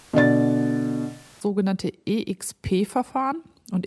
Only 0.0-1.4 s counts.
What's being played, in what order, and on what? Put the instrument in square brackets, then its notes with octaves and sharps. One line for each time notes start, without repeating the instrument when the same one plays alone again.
[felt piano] B2 D3 D5 A6